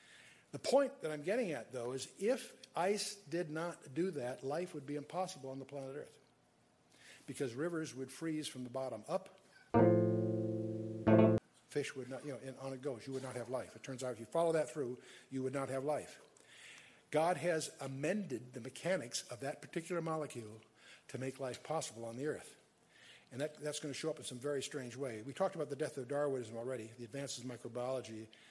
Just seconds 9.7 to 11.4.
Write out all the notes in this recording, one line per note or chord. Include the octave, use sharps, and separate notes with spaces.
A2 F3 A#3
A2 F3 A3
A3